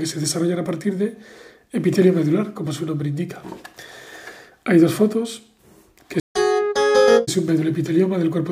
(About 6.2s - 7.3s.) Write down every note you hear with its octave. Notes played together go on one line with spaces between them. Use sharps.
F#4 G#4
C#4 G#4
C4
A#3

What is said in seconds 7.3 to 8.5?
es un epitelioma del cuerpo